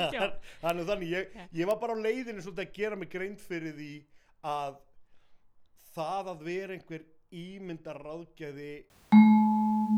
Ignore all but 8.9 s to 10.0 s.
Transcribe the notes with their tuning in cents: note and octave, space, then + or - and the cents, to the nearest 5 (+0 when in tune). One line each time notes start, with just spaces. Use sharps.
A3 -40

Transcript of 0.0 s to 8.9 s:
Þannig þannig ég, ég var bara á leiðinu svolítið að gera mig greint fyrir því að það að vera einhver ímyndar ráðgjafi